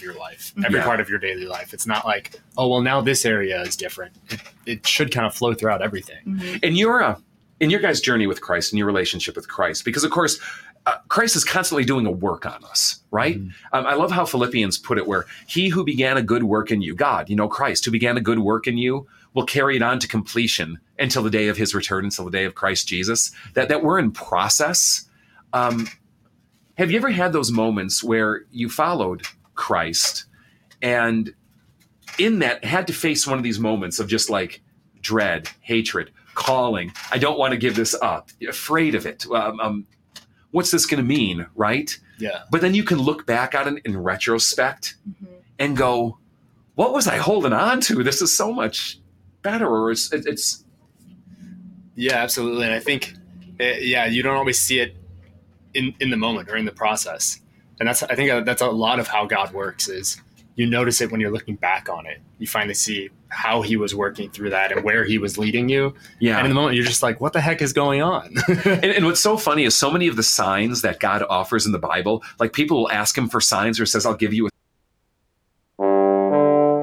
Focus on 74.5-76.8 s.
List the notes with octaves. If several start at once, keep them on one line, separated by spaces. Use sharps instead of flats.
G2
D3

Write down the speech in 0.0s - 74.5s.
your life, every Yeah. part of your daily life. It's not like, oh, well, now this area is different. It, it should kind of flow throughout everything. hmm in your uh, in your guys' journey with Christ, in your relationship with Christ, because of course, uh, Christ is constantly doing a work on us, right? Um, I love how Philippians put it, where He who began a good work in you, God, you know, Christ, who began a good work in you, will carry it on to completion until the day of His return, until the day of Christ Jesus. That that we're in process. Um, have you ever had those moments where you followed Christ and in that had to face one of these moments of just like dread, hatred, calling. I don't want to give this up. Afraid of it. Um, um, what's this going to mean, right? Yeah. But then you can look back at it in retrospect hmm and go, "What was I holding on to? This is so much better." Or it's it- it's Yeah, absolutely. And I think, uh, yeah, you don't always see it in, in the moment or in the process. And that's, I think that's a lot of how God works is you notice it when you're looking back on it. You finally see how he was working through that and where he was leading you. yeah. And in the moment, you're just like, what the heck is going on? and, and what's so funny is so many of the signs that God offers in the Bible, like people will ask him for signs or says, I'll give you a